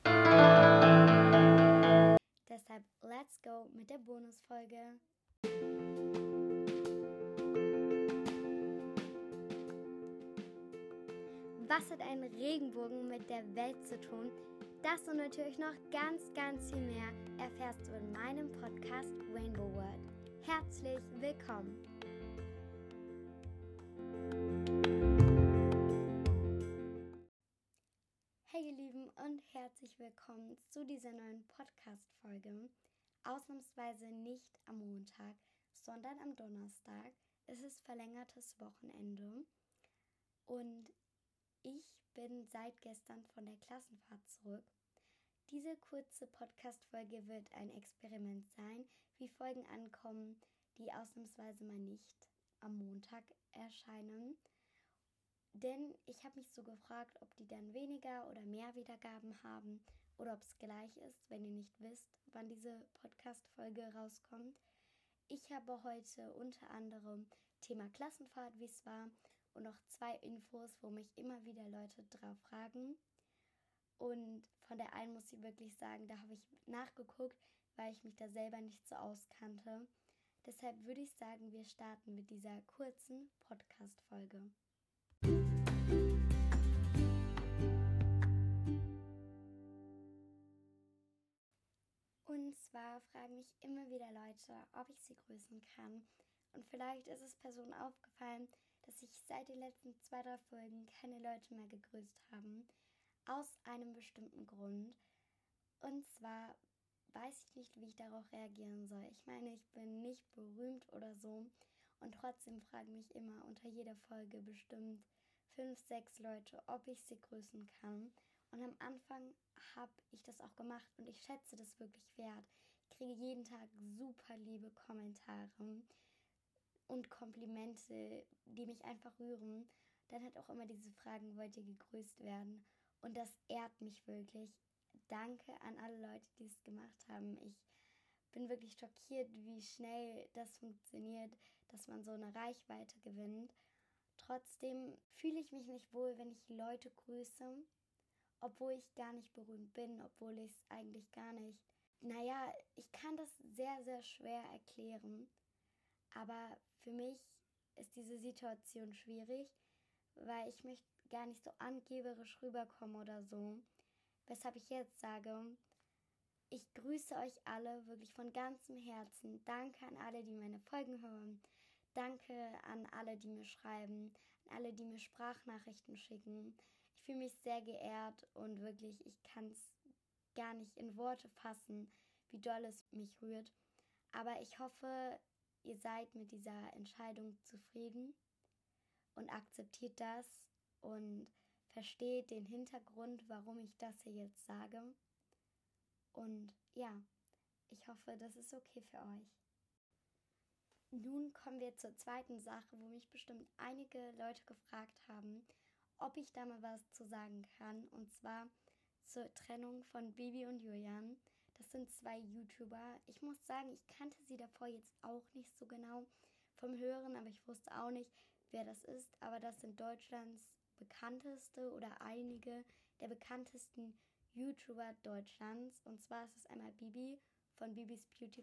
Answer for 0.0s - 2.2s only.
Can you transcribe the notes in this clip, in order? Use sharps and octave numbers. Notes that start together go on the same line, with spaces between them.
A2 F4
E4
E3
D4
E4
A2
E4
E3 C4
A2
E3
A2
E3